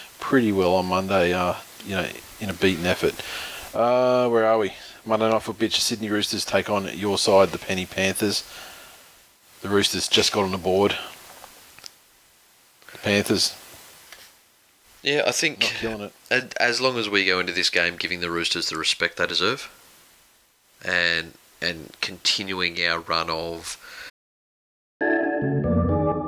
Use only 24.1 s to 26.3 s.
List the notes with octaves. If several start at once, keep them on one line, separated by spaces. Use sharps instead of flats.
D4 E4 F#4 A4 G#5 A5
D4 F#4
C#3 A3
F2 A#3 B3 D5
D#3 G#4 D5